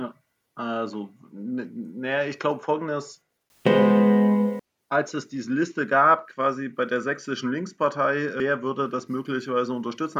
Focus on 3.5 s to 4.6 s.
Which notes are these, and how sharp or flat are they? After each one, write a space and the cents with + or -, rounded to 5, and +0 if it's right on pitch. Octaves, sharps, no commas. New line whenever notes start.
G#3 +0 B3 +0 C5 +0